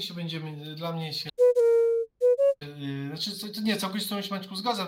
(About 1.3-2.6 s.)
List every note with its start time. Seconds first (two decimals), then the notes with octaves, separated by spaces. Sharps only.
1.39 B4
1.55 B4
1.59 A#4
2.21 B4
2.38 C#5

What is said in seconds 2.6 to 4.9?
y, znaczy nie, całkowicie z tą się Maćku zgadzam,